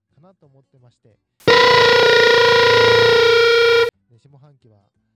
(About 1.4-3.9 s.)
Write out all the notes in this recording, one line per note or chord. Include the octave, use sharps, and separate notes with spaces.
A#4 B4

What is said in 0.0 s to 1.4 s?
かなと思ってまして、